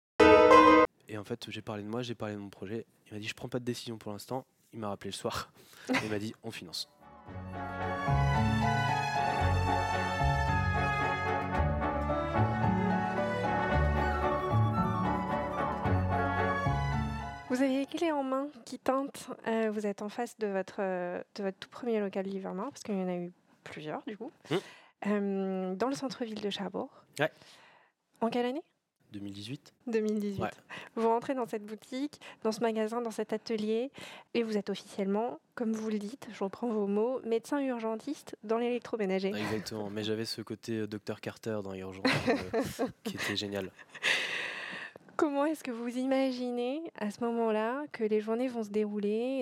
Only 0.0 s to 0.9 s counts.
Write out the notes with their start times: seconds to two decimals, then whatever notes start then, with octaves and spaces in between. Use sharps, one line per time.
0.20 D#4 A4 B4
0.51 B4 C5
0.67 D#4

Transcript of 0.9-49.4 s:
Et en fait, j'ai parlé de moi, j'ai parlé de mon projet. Il m'a dit, je prends pas de décision pour l'instant. Il m'a rappelé le soir. Et il m'a dit, on finance. Vous avez les clés en main qui tentent. Euh, vous êtes en face de votre, euh, de votre tout premier local livrement, parce qu'il y en a eu plusieurs du coup, Mm. Euh, dans le centre-ville de Cherbourg. Ouais. En quelle année? 2018 2018. Ouais. Vous rentrez dans cette boutique, dans ce magasin, dans cet atelier, et vous êtes officiellement, comme vous le dites, je reprends vos mots, médecin urgentiste dans l'électroménager. Exactement. Mais j'avais ce côté Dr Carter dans Urgence qui était génial. Comment est-ce que vous imaginez à ce moment-là que les journées vont se dérouler?